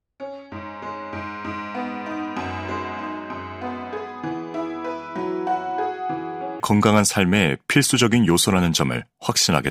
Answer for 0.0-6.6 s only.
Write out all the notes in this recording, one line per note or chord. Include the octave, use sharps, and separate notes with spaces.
C#4
G#2
G#3
G#2
G#2
B3
D#4
F#2
G#3
D#4
F#2
B3
G#4
E3
E4
B4
F#3
F#4
G#4
E3
C#4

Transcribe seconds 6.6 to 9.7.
건강한 삶의 필수적인 요소라는 점을 확신하게